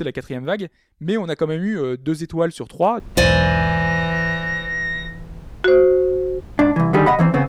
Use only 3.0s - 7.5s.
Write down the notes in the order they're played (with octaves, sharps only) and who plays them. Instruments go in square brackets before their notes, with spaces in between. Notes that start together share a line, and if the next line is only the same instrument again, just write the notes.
[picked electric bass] B1 E2 G#2 [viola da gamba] E3 [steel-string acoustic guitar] C5 D5 G#5 [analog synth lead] A#6
[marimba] F#4 C5
[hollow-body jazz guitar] G#2 D4
C2 E3
D3 D#3 G3 G#4
C2 D#5 F#5 B5
E2 E3 C4
C#3 B3 C4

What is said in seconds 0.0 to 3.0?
la quatrième vague, mais on a quand même eu euh, deux étoiles sur trois.